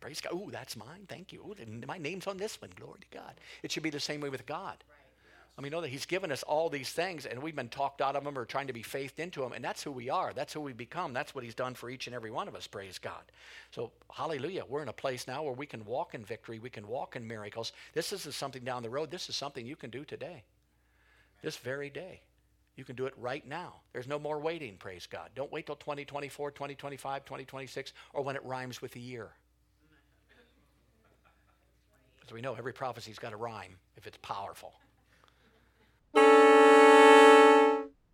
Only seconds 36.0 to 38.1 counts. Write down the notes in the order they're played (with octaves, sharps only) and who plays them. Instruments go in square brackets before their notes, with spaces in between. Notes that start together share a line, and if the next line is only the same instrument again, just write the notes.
[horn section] C#4 D4 A4